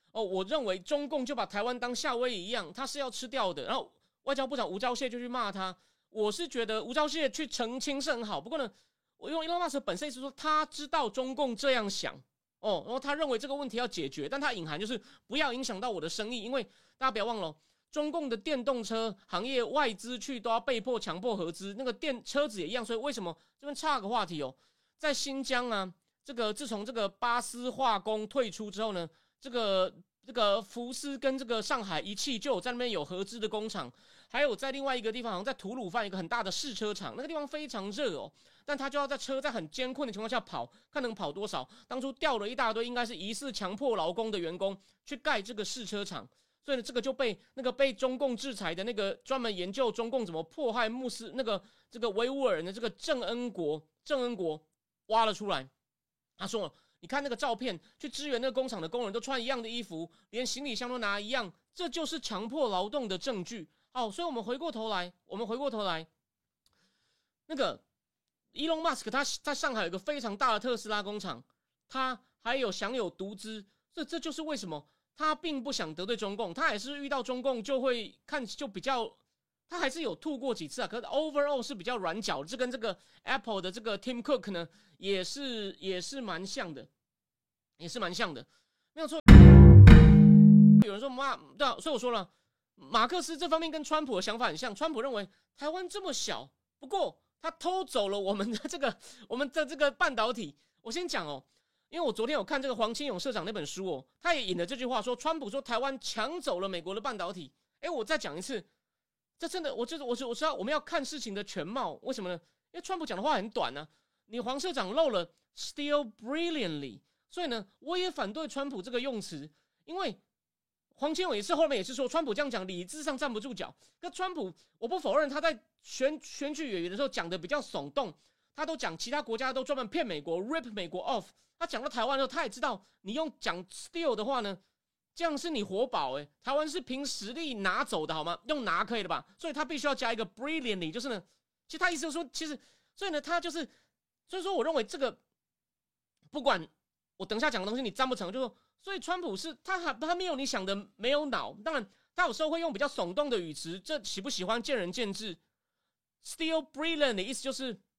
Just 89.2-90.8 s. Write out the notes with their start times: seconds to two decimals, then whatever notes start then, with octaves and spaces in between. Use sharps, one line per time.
89.28 C#2 G2
89.87 D#3 G#3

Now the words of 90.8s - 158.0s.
有人说马对啊，所以我说了，马克思这方面跟川普的想法很像。川普认为台湾这么小，不过他偷走了我们的这个我们的这个半导体。我先讲哦，因为我昨天有看这个黄清勇社长那本书哦，他也引了这句话说，川普说台湾抢走了美国的半导体。哎，我再讲一次，这真的，我就是我是我知道我们要看事情的全貌，为什么呢？因为川普讲的话很短呢，你黄社长漏了 still brilliantly。所以呢，我也反对川普这个用词，因为黄千伟是后面也是说，川普这样讲理智上站不住脚。那川普，我不否认他在选选举演员的时候讲的比较耸动，他都讲其他国家都专门骗美国，rip 美国 off。他讲到台湾的时候，他也知道你用讲 still 的话呢，这样是你活宝诶，台湾是凭实力拿走的好吗？用拿可以的吧？所以他必须要加一个 brilliantly，就是呢，其实他意思就是说，其实所以呢，他就是，所以说我认为这个不管。我等下讲的东西你赞不成就说，所以川普是他还他没有你想的没有脑，当然他有时候会用比较耸动的语词，这喜不喜欢见仁见智。Still brilliant 的意思就是